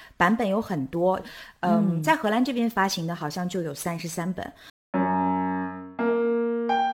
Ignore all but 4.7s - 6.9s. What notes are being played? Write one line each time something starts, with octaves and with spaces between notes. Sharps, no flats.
F#2
A#3
G5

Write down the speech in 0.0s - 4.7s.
版本有很多，嗯，在荷兰这边发行的好像就有三十三本，